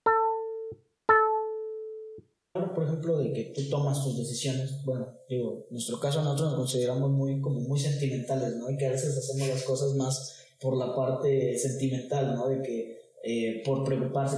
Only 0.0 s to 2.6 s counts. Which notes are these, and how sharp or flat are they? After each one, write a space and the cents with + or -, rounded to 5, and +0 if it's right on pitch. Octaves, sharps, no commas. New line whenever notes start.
A4 +25
A4 -10